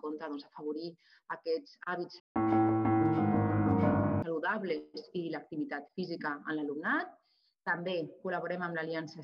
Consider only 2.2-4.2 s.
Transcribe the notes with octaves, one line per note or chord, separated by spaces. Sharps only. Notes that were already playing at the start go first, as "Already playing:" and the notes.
A2
A2
A2
A2
D#3
G#2
G#1
G#2
F#2
G1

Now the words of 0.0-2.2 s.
compte doncs, afavorir aquests hàbits